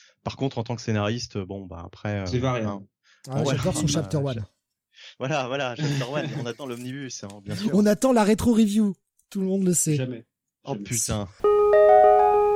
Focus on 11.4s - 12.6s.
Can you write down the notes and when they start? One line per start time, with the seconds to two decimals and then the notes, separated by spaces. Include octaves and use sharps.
11.44 G#4
11.59 G#4
11.73 D#5
11.89 F#5
12.04 G#4
12.19 G#5
12.34 G#4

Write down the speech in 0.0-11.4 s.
Par contre, en tant que scénariste, bon, bah après. C'est variant. Hein. Ah, J'adore son chapter 1. Voilà, voilà, chapter 1. on attend l'omnibus, hein, bien sûr. On attend la rétro review. Tout le monde le sait. Jamais. Oh putain.